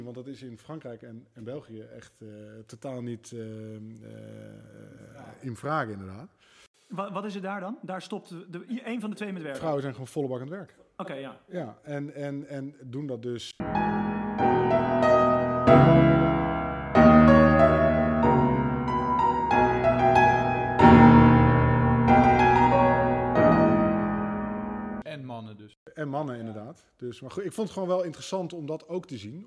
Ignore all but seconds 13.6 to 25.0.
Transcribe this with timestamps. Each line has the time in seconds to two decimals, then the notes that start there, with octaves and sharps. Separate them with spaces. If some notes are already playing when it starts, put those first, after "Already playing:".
Already playing: A#1 G#2 E3
13.75 G#5
14.38 E1 E2 B2 G5
14.71 E5
15.03 D#5
15.67 C#2 C#3 E3 E5
16.95 D#2 D#3 D#5
17.28 C#5
17.59 E5
18.23 C#2 B2 A#5
18.88 B5
19.19 A#5
19.51 B1 B2 G#5
19.84 E5
19.99 G5
20.15 G#5
20.79 E1 D#2 D#3 A#5
22.08 B1 B2 G5
22.24 G5
22.39 G#5
22.56 A#5
22.72 C#5
23.35 A#1 G#2 E3 D#5
23.52 D#5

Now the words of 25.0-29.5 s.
En mannen dus. En mannen inderdaad. Dus, maar goed, ik vond het gewoon wel interessant om dat ook te zien.